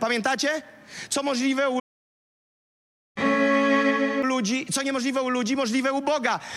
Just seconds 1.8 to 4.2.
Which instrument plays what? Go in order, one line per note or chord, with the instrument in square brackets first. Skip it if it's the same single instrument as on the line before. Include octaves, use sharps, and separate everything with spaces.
[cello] A3 C#4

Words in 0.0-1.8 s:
Pamiętacie? Co możliwe u